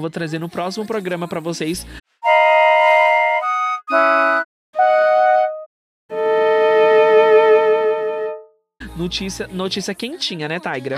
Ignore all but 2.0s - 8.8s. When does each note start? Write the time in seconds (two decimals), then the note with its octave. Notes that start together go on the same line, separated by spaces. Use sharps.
2.23 D#5 F5 A#5 B5
3.41 F#5 D#6
3.89 C#4 E4 D#6 F#6
4.79 D#5 F#5
6.15 A4 D#5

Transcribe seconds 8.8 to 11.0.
Notícia, notícia quentinha, né, Tigra?